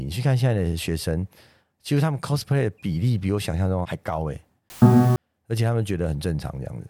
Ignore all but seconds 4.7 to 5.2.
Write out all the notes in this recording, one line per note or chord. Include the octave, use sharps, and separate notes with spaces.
B2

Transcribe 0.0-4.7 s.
你去看现在的学生，其实他们 cosplay 的比例比我想象中还高诶，